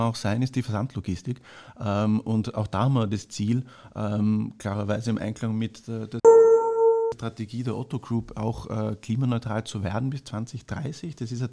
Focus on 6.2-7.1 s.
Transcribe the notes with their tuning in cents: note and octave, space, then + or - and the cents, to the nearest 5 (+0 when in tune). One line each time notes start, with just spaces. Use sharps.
A#4 -45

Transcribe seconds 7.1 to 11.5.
Strategie der Otto Group auch äh, klimaneutral zu werden bis 2030 richtig, das ist ein